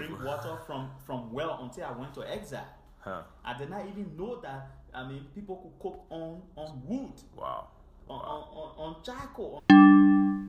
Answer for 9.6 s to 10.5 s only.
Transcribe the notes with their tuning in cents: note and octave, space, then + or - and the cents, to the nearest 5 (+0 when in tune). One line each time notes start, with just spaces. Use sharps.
G3 -10 D4 +0